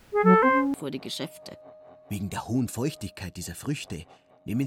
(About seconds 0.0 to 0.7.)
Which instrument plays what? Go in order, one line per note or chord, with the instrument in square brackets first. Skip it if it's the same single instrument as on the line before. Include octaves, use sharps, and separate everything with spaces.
[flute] G#4
[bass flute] F#3 [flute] A4
[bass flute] C4 [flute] C5
[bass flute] C#4